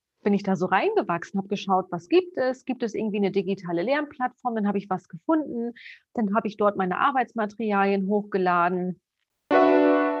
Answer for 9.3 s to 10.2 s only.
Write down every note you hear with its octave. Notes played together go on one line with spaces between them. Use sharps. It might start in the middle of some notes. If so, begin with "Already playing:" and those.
D4 F#4 B4 E5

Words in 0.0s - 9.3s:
bin ich da so reingewachsen, habe geschaut, was gibt es? Gibt es irgendwie eine digitale Lernplattform? Dann habe ich was gefunden. Dann habe ich dort meine Arbeitsmaterialien hochgeladen,